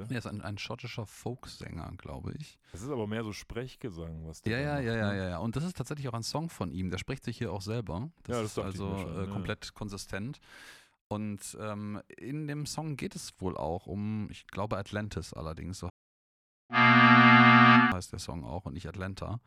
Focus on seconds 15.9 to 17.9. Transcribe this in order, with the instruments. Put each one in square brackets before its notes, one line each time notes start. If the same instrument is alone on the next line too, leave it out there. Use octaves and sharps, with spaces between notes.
[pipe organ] B2 A#3 B3